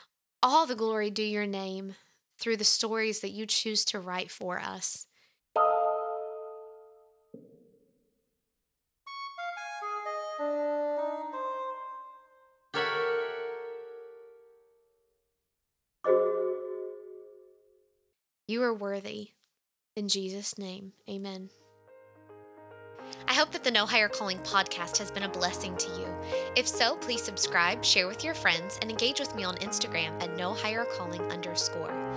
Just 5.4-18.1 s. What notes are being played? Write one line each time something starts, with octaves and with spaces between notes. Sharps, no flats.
A4 D#5 F5
C#6
F5
G#5
G#4
D#5
D4
D#4
C5
G4 A4 A#4 C#5 E5 F#5
F#4 G#4 C5 D#5 D6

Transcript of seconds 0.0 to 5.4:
all the glory due your name through the stories that you choose to write for us.